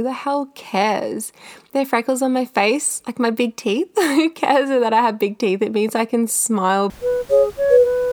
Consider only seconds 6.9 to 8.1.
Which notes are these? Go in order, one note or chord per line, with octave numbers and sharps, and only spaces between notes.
B4
G#4 C#5
C#5
B4
B4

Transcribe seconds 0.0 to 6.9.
the hell cares? There are freckles on my face, like my big teeth. who cares that I have big teeth? It means I can smile